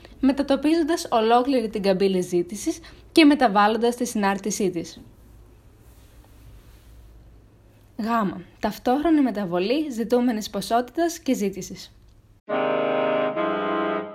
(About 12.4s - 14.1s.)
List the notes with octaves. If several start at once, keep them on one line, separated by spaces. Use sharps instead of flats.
C3 D#3 G#3 A#3 D4
G2 F3 G#3 E4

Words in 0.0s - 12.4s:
μετατοπίζοντας ολόκληρη την καμπύλη ζήτησης και μεταβάλλοντας τη συνάρτησή της. Γ. Ταυτόχρονη μεταβολή ζητούμενης ποσότητας και ζήτησης.